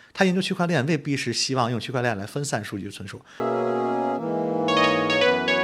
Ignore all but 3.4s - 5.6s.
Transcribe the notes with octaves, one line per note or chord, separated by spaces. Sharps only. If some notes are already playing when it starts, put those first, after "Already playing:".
Already playing: B2 A#3 C#4 G#4 E5
G#2 E3 A#3
C#5
D#5
C#5
C#5
F#2 E3 B3 B4
C#5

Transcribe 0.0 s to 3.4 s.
他研究区块链未必是希望用区块链来分散数据存储，